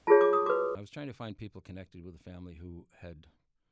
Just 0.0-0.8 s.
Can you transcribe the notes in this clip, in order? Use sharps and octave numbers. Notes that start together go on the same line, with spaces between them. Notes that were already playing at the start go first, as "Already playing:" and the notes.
F4 G#4 C#5 A5
D6
D#6
F#4 B4 D6